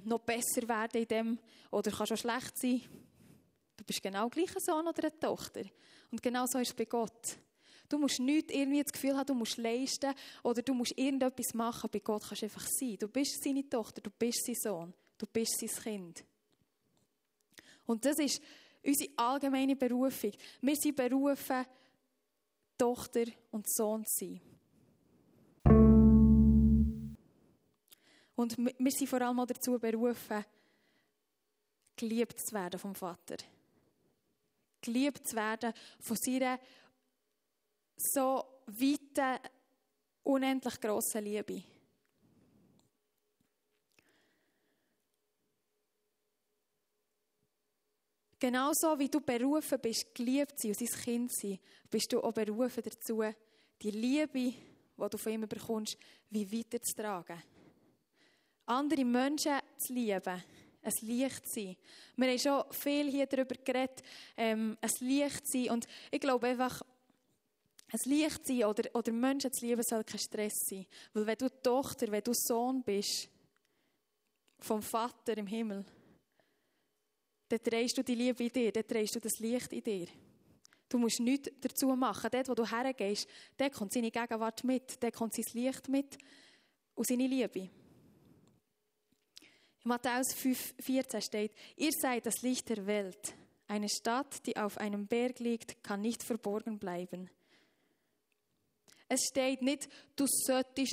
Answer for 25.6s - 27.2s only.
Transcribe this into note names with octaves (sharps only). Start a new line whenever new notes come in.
C#2 A3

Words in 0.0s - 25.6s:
noch besser werden in dem, oder kannst auch schlecht sein. Du bist genau gleich ein Sohn oder eine Tochter. Und genau so ist es bei Gott. Du musst nicht irgendwie das Gefühl haben, du musst leisten oder du musst irgendetwas machen. Bei Gott kannst du einfach sein. Du bist seine Tochter, du bist sein Sohn, du bist sein Kind. Und das ist unsere allgemeine Berufung. Wir sind berufen, Tochter und Sohn zu sein.